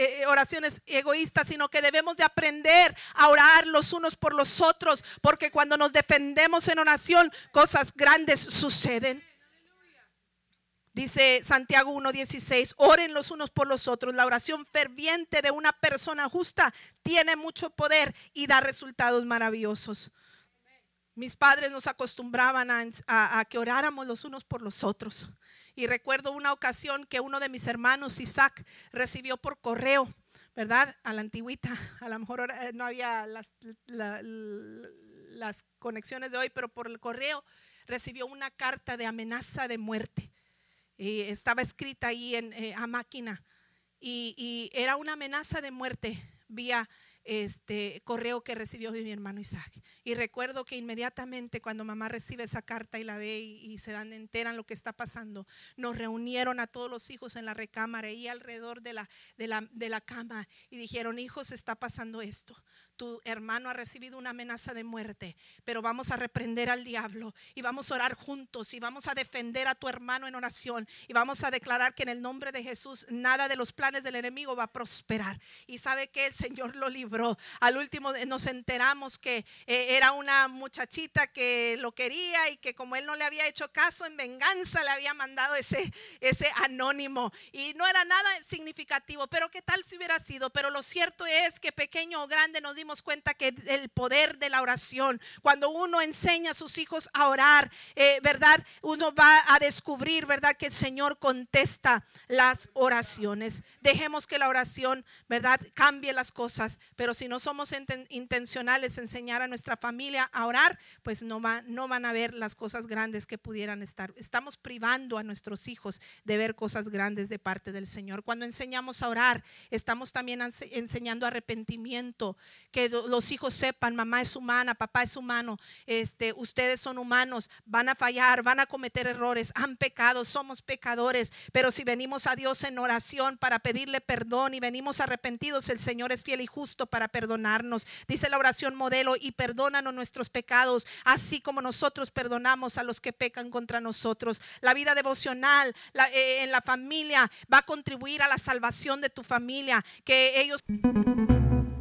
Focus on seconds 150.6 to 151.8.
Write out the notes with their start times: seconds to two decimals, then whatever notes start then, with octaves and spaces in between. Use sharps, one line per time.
150.69 G#3
150.84 B3
150.96 G#3
151.07 B3
151.18 A3
151.29 C#2 B2 B3
151.52 B3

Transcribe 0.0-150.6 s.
eh, oraciones egoístas, sino que debemos de aprender a orar los unos por los otros, porque cuando nos defendemos en oración, cosas grandes suceden. Dice Santiago 1.16, oren los unos por los otros. La oración ferviente de una persona justa tiene mucho poder y da resultados maravillosos. Mis padres nos acostumbraban a, a, que oráramos los unos por los otros. Y recuerdo una ocasión que uno de mis hermanos, Isaac, recibió por correo, ¿verdad? A la antigüita. A lo mejor eh, no había las, las conexiones de hoy, pero por el correo recibió una carta de amenaza de muerte. Y estaba escrita ahí en, eh, a máquina. Y, y era una amenaza de muerte vía este correo que recibió mi hermano Isaac. Y recuerdo que inmediatamente cuando mamá recibe esa carta y la ve y, se dan enteran lo que está pasando, nos reunieron a todos los hijos en la recámara y alrededor de la, de la, de la cama y dijeron, hijos, está pasando esto tu hermano ha recibido una amenaza de muerte, pero vamos a reprender al diablo y vamos a orar juntos y vamos a defender a tu hermano en oración y vamos a declarar que en el nombre de Jesús nada de los planes del enemigo va a prosperar. Y sabe que el Señor lo libró Al último nos enteramos que eh, era una muchachita que lo quería y que como él no le había hecho caso, en venganza le había mandado ese, ese anónimo. Y no era nada significativo, pero qué tal si hubiera sido. Pero lo cierto es que pequeño o grande nos dimos cuenta que el poder de la oración, cuando uno enseña a sus hijos a orar, eh, ¿verdad? Uno va a descubrir, ¿verdad? Que el Señor contesta las oraciones. Dejemos que la oración, ¿verdad? Cambie las cosas, pero si no somos intencionales enseñar a nuestra familia a orar, pues no, va, no van a ver las cosas grandes que pudieran estar. Estamos privando a nuestros hijos de ver cosas grandes de parte del Señor. Cuando enseñamos a orar, estamos también enseñando arrepentimiento, que los hijos sepan, mamá es humana, papá es humano, este, ustedes son humanos, van a fallar, van a cometer errores, han pecado, somos pecadores, pero si venimos a Dios en oración para pedirle perdón y venimos arrepentidos, el Señor es fiel y justo perdonarnos. Dice la oración modelo y perdónanos nuestros pecados, así como nosotros perdonamos a los que pecan contra nosotros. La vida devocional eh, en la familia va a contribuir a la salvación de tu familia, que ellos